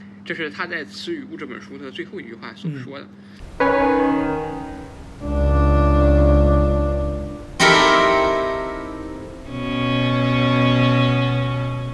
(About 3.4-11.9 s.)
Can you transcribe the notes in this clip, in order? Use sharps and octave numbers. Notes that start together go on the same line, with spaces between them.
D#3 C#4 B4 C#5 G#5
C#2 D4
C4 D#4 E4 G4 A4 A#4
B2 C#4